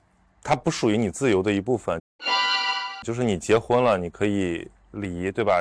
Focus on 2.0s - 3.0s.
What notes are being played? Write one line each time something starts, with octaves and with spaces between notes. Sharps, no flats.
G5 B5 D6 F6 F#6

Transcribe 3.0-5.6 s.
就是你结婚了，你可以礼仪，对吧？